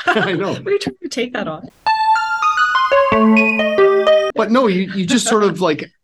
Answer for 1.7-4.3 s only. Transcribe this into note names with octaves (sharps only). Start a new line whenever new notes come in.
A5
F6
D#6
F#6
C6
C#5
A3
D#7
D#5
G4
D#5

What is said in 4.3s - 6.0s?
But no, you, you just sort of like,